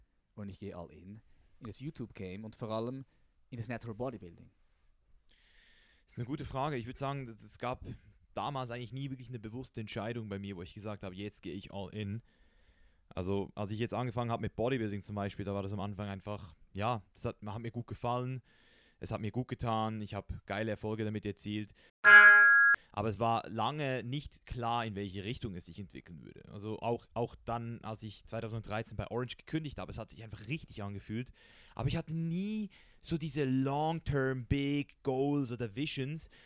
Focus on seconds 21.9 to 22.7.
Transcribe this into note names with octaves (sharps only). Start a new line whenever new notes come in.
G#3 F6 G#6